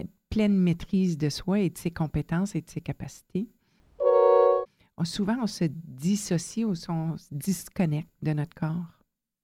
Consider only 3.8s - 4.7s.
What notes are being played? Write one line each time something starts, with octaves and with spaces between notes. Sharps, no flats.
F#4 A#4 B4 C#5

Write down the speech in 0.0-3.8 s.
pleine maîtrise de soi et de ses compétences et de ses capacités,